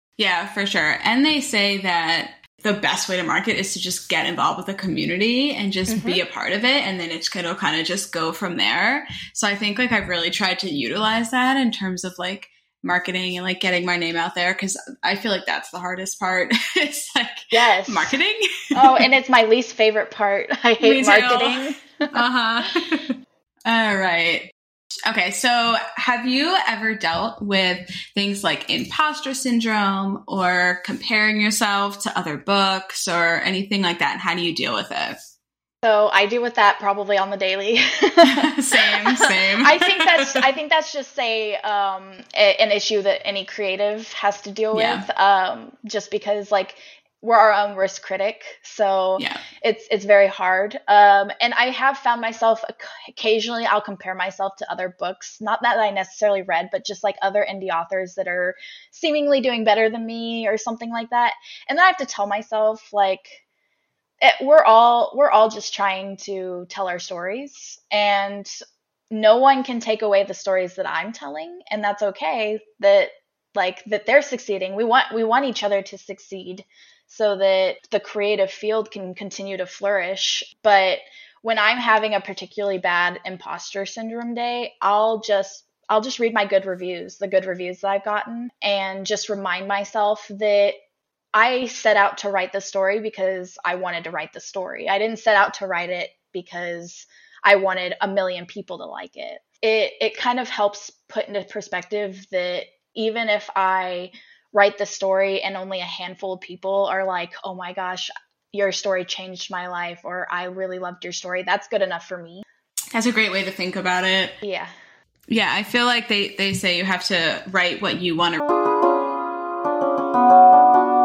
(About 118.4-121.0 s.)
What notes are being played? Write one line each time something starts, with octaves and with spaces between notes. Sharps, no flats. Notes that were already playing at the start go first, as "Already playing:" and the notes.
Already playing: D4
F4 G#4
G#4 B4
C#4 F4
D4
C#4
C#4
B3
C#4
D4
D4 F#4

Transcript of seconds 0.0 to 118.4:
Yeah, for sure. And they say that the best way to market is to just get involved with the community and just mm-hmm. be a part of it and then it's going to kind of just go from there so i think like i've really tried to utilize that in terms of like marketing and like getting my name out there because I feel like that's the hardest part. it's like yes, marketing. oh, and it's my least favorite part. I hate marketing. uh huh. All right. Okay, so have you ever dealt with things like imposter syndrome or comparing yourself to other books or anything like that? And how do you deal with it? So I deal with that probably on the daily. same, same. I think that's I think that's just a um an issue that any creative has to deal yeah. with. Um, just because like we're our own worst critic, so yeah. it's it's very hard. Um, and I have found myself occasionally I'll compare myself to other books, not that I necessarily read, but just like other indie authors that are seemingly doing better than me or something like that. And then I have to tell myself like it, we're all we're all just trying to tell our stories and no one can take away the stories that I'm telling and that's okay that like that they're succeeding we want we want each other to succeed so that the creative field can continue to flourish but when I'm having a particularly bad imposter syndrome day I'll just I'll just read my good reviews the good reviews that I've gotten and just remind myself that I set out to write the story because I wanted to write the story. I didn't set out to write it because I wanted a million people to like it. It it kind of helps put into perspective that even if I write the story and only a handful of people are like, "Oh my gosh, your story changed my life," or "I really loved your story," that's good enough for me. That's a great way to think about it. Yeah. Yeah, I feel like they they say you have to write what you want to